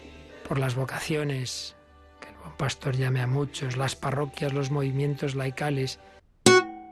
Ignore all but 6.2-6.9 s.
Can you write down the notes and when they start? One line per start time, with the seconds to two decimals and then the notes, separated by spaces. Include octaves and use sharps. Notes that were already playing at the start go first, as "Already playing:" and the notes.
6.46 F#4